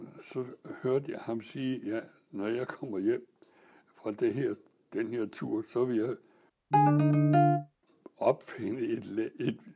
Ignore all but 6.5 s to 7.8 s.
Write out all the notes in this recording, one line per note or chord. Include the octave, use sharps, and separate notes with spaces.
D3 G#4
D4
D#4
D#4
F4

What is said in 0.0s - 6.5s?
så hørte jeg ham sige, ja, når jeg kommer hjem fra det her, den her tur, så vil jeg